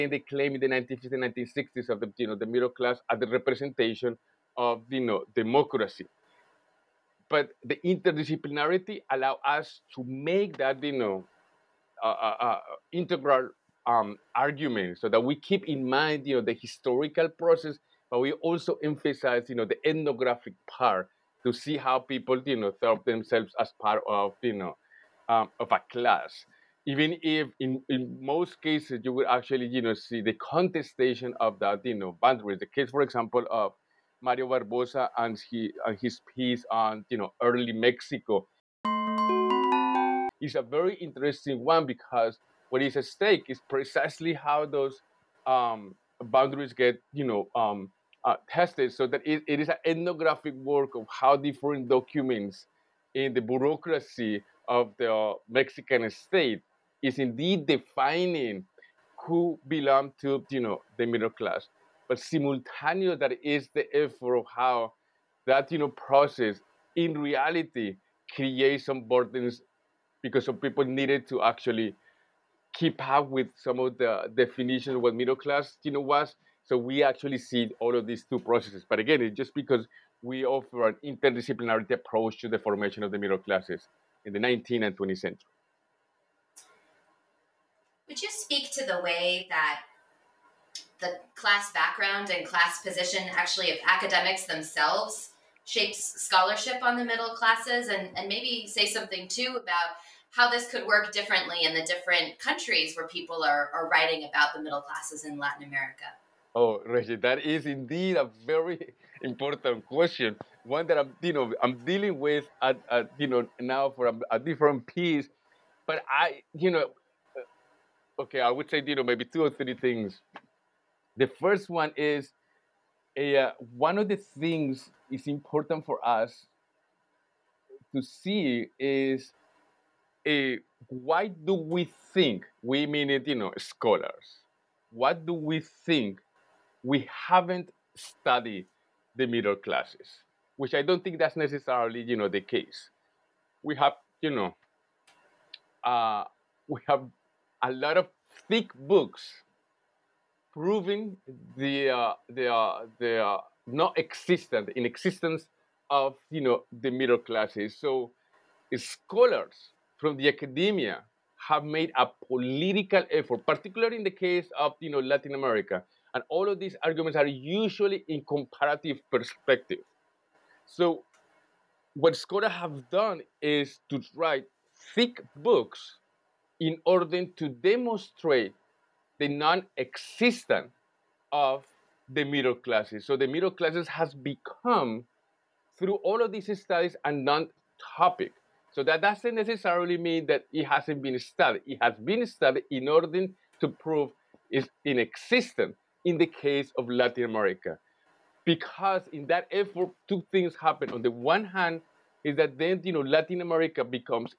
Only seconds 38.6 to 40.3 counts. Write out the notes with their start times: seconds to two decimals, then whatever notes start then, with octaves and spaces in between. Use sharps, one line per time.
38.85 A3 C6
39.07 A3
39.18 C6
39.29 F#4
39.50 C4 B5
39.64 B5
39.72 C4 A5
39.94 F#4 G5